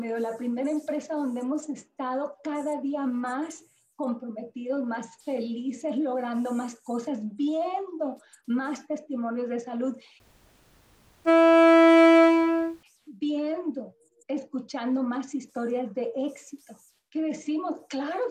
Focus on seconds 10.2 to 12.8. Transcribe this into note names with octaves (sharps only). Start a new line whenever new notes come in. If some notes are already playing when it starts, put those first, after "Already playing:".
E4